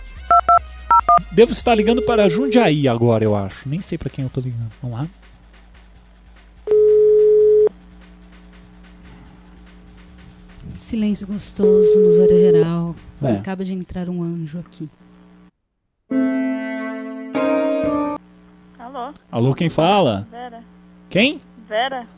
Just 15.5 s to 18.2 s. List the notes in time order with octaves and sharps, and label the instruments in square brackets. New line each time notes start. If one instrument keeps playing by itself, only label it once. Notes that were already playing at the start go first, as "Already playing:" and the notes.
[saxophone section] A3 [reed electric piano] C4
[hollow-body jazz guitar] C#4 A#4 C5 [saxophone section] D#4
[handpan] D4 D5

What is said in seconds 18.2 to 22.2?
Alô, Alô, quem fala? Vera? Quem? Vera?